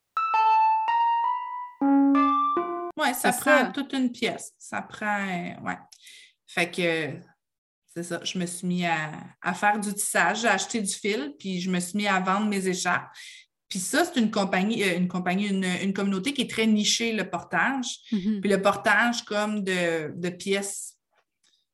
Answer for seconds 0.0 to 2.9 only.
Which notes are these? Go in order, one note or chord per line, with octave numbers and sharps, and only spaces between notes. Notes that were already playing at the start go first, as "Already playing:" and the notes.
E6
A5
A#5
B5
C#4
D6
F4